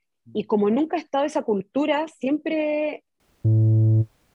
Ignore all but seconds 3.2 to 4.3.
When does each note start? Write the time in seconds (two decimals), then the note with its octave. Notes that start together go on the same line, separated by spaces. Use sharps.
3.44 A2